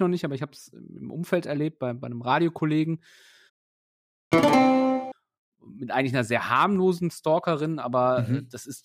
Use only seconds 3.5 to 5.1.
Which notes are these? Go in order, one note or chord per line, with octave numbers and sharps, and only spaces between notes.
E3
C#4
D4
D3
C4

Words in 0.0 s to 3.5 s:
noch nicht, aber ich habe es im Umfeld erlebt bei, bei einem Radiokollegen